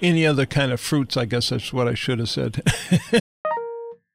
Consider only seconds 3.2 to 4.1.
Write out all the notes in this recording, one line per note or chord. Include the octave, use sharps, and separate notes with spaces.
D#5
A#5
A#4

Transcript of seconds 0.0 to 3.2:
any other kind of fruits? I guess that's what I should have said.